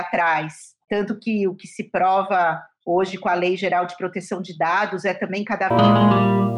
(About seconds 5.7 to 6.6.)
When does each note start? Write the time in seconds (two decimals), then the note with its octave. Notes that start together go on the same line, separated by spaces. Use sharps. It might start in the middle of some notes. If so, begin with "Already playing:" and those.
Already playing: A#2 A#3 E4 G4
5.79 G#3
5.95 G#3
6.11 G3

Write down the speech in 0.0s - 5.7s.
atrás. Tanto que o que se prova hoje com a Lei Geral de Proteção de Dados é também cada